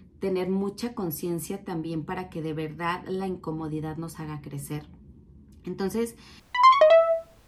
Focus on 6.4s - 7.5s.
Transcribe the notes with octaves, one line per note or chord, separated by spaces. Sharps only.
B5
C6
C#6
D#5
E5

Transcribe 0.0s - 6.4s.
tener mucha conciencia también para que de verdad la incomodidad nos haga crecer. Entonces,